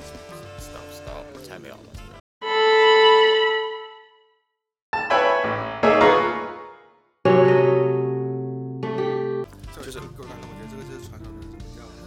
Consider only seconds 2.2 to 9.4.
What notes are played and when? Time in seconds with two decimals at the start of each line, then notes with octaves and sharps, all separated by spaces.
2.45 A4 B5
4.93 A5
5.10 B4 C#5 E5 G5 G#5 B5
5.44 A1
5.83 A3 A#3 D#4 G#4 C#5 E5
6.01 F4 G#4 B4 F5 A#5 C#6
7.25 C3 F#3 C#4 C#5
7.45 A3 D#5
8.83 A3
8.98 G4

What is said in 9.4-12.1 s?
这就是各位观众，我觉得这个就是传说中什么叫